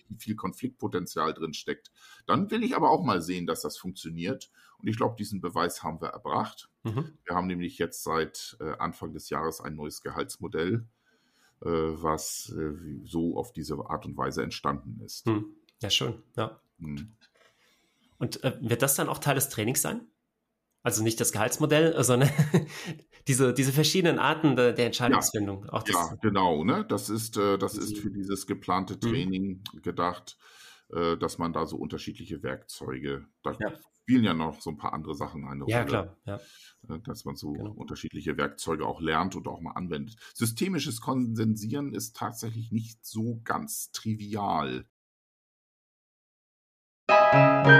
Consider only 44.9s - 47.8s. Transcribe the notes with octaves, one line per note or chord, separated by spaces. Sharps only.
D#5 E5 G#5 B5
C#3 D#5 E6
C#3 A#4 G6